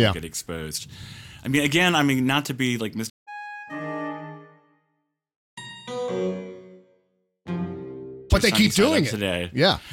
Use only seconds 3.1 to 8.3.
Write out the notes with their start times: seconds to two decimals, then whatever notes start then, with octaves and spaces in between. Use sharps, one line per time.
3.27 G#5
3.70 D#3 D4 G#4 D#5
5.58 A#5
5.88 B3
6.08 F#2
7.47 C2 F#2 F3